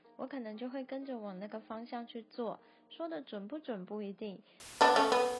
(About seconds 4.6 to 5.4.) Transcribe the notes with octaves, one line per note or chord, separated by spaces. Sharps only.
B3 D4
A3 C#4
B3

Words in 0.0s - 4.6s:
我可能就会跟着往那个方向去做，说的准不准不一定，